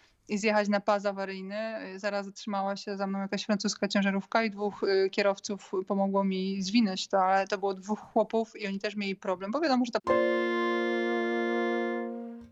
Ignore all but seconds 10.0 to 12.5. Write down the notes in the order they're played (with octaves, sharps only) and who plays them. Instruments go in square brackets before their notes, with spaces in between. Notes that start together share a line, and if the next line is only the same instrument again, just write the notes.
[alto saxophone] A#3 [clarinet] F4 [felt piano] C5 D5 C6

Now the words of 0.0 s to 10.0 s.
i zjechać na pas awaryjny. Zaraz zatrzymała się za mną jakaś francuska ciężarówka i dwóch y, kierowców pomogło mi zwinąć to, ale to było dwóch chłopów i oni też mieli problem, bo wiadomo, że ta